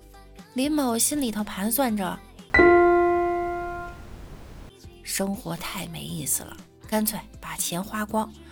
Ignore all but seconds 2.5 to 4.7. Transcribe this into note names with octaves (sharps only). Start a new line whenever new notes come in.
F4 B6